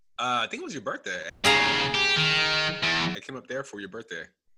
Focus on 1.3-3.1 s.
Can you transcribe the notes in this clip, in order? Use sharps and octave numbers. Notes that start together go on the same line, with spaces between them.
D#2 C#3 G#4 F5 A#5
G4
D#3
E2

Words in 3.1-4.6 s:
I came up there for your birthday.